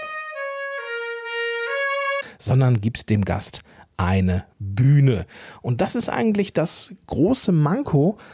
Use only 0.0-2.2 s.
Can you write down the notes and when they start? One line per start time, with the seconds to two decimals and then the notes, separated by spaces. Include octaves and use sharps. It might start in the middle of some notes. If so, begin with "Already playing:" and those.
Already playing: D#5
0.34 C#5
0.78 A#4
1.23 A#4
1.67 C#5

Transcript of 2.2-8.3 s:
sondern gibst dem Gast eine Bühne. Und das ist eigentlich das große Manko